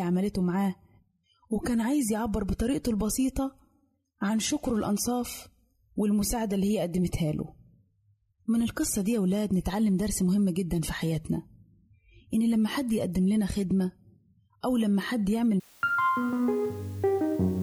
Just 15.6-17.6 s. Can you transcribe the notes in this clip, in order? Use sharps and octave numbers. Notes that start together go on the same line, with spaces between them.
F6
C6
B3
B3
G#4
G2
G4
D#4
F#2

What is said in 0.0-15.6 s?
هي عملته معاه وكان عايز يعبر بطريقته البسيطة عن شكره الأنصاف والمساعدة اللي هي قدمتها له. من القصة دي يا ولاد نتعلم درس مهم جدا في حياتنا إن لما حد يقدم لنا خدمة أو لما حد يعمل